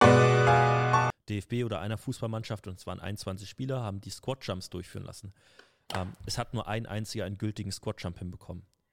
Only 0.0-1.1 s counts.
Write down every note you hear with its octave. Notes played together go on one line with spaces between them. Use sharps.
B2 G#3 B3 D5 F#5
F5 G#5
A5 C#6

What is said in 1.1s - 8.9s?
DFB oder einer Fußballmannschaft, und es waren 21 Spieler, haben die Squat Jumps durchführen lassen. Ähm, es hat nur ein einziger einen gültigen Squat Jump hinbekommen,